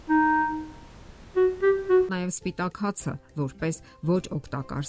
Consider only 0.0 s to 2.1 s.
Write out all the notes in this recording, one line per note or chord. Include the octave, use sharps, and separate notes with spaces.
D#4
F#4
G4
F#4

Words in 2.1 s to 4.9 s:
նաև սպիտակ հացը, որպես ոչ օգտակար